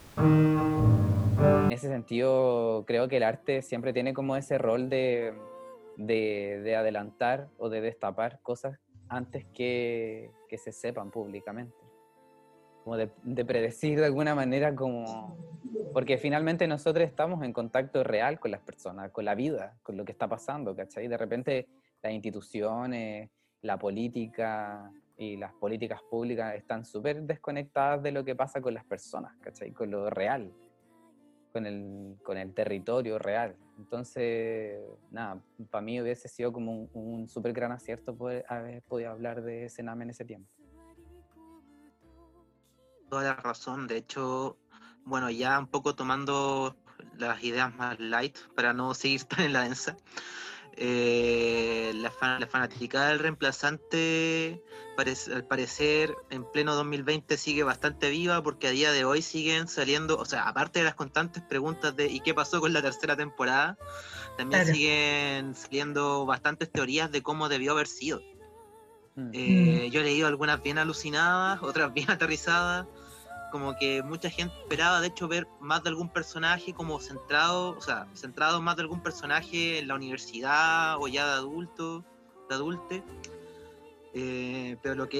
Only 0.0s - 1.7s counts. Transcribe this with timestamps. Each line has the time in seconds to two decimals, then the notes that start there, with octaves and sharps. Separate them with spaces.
0.17 D#3
0.75 A1 G2
1.38 D3 G3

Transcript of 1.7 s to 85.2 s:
ese sentido creo que el arte siempre tiene como ese rol de, adelantar o de destapar cosas antes que, que se sepan públicamente. Como de, de, predecir de alguna manera como... Porque finalmente nosotros estamos en contacto real con las personas, con la vida, con lo que está pasando, ¿cachai? De repente las instituciones, la política y las políticas públicas están súper desconectadas de lo que pasa con las personas, ¿cachai? Con lo real, con el, con el territorio real. Entonces, nada, para mí hubiese sido como un, un súper gran acierto poder haber podido hablar de Sename en ese tiempo. Toda la razón, de hecho, bueno, ya un poco tomando las ideas más light para no seguir tan en la densa. Eh, la, la, fanaticada del reemplazante al parecer en pleno 2020 sigue bastante viva porque a día de hoy siguen saliendo, o sea, aparte de las constantes preguntas de ¿y qué pasó con la tercera temporada? También siguen saliendo bastantes teorías de cómo debió haber sido. Mm. Eh, yo he leído algunas bien alucinadas, otras bien aterrizadas como que mucha gente esperaba de hecho ver más de algún personaje como centrado, o sea, centrado más de algún personaje en la universidad o ya de adulto, de adulte. Eh, pero lo que